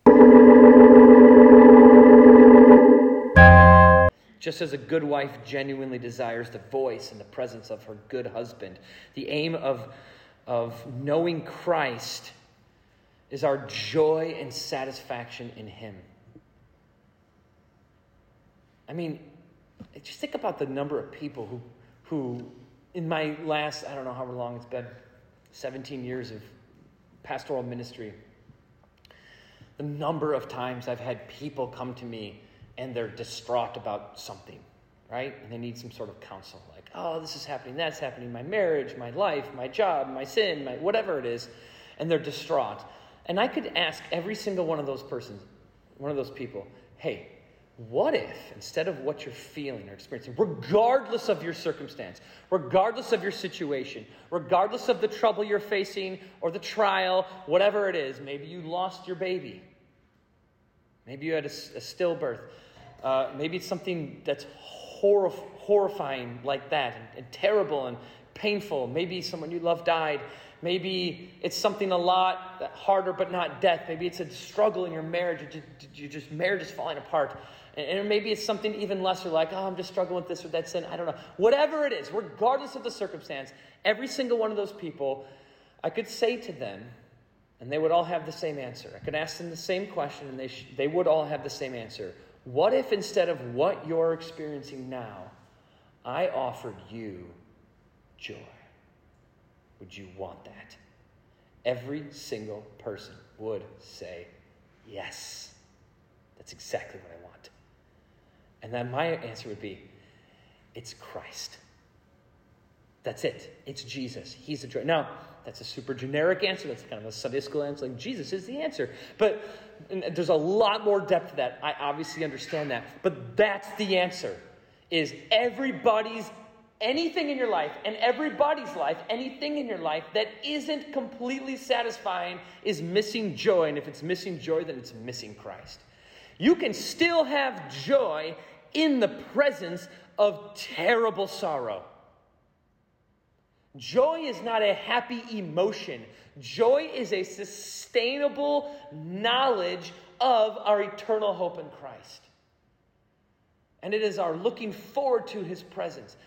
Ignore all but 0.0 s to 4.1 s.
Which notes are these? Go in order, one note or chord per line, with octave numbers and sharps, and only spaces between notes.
B3 C4 D4 G#4 A4 B4
F2 C5 D#5 G5 G#6